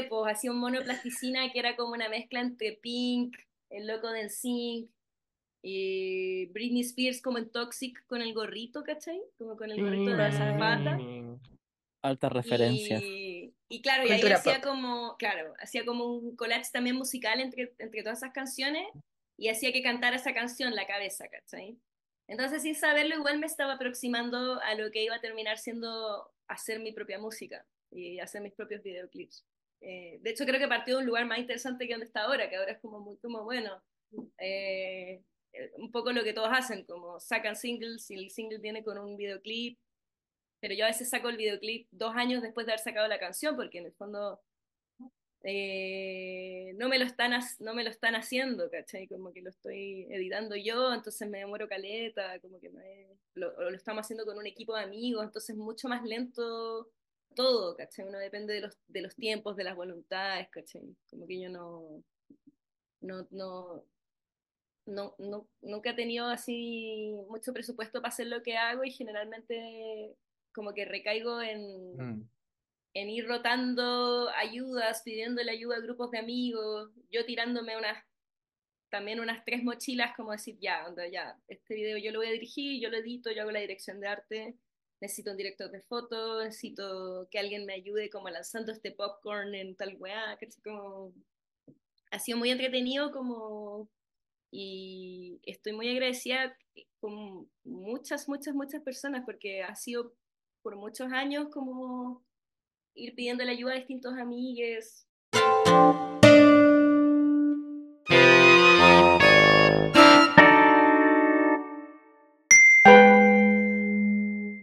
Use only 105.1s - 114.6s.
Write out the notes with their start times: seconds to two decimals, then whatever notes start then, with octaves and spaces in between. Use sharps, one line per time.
105.33 A4 B4 C5 F5 G5 A5
105.65 F3 C4 D4 C5
106.23 D4 D5 D#5
108.11 C3 F3 B4 D#6
108.78 F2 A#5
109.20 G#1 C#5 D5
109.95 C4 D4 E4 A#4 F6
110.38 D4 D#4 F#4 A4 D5
112.51 C7
112.85 G#3 B4 G5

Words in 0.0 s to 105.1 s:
pues hacía un mono plasticina que era como una mezcla entre Pink, el loco del Zinc, y Britney Spears como en Toxic con el gorrito, ¿cachai? Como con el gorrito de azafata. Altas referencias. Y, y claro, y ahí Cultura hacía pop. como, claro, hacía como un collage también musical entre, entre todas esas canciones y hacía que cantara esa canción la cabeza, ¿cachai? Entonces, sin saberlo, igual me estaba aproximando a lo que iba a terminar siendo hacer mi propia música y hacer mis propios videoclips. Eh, de hecho, creo que partió de un lugar más interesante que donde está ahora, que ahora es como muy, como bueno, eh, eh, un poco lo que todos hacen, como sacan singles y el single viene con un videoclip pero yo a veces saco el videoclip dos años después de haber sacado la canción, porque en el fondo eh, no me lo están, no me lo están haciendo, ¿cachai? Como que lo estoy editando yo, entonces me demoro caleta, como que me, lo, lo estamos haciendo con un equipo de amigos, entonces es mucho más lento todo, ¿cachai? Uno depende de los, de los tiempos, de las voluntades, ¿cachai? Como que yo no, no, no, no, no, nunca he tenido así mucho presupuesto para hacer lo que hago y generalmente como que recaigo en, Mm. en ir rotando ayudas, pidiéndole ayuda a grupos de amigos, yo tirándome unas, también unas tres mochilas como decir, ya, onda, ya, este video yo lo voy a dirigir, yo lo edito, yo hago la dirección de arte, necesito un director de foto, necesito que alguien me ayude como lanzando este popcorn en tal weá, que es como... Ha sido muy entretenido como y estoy muy agradecida con muchas, muchas, muchas personas porque ha sido por muchos años como ir pidiendo la ayuda a distintos amigues.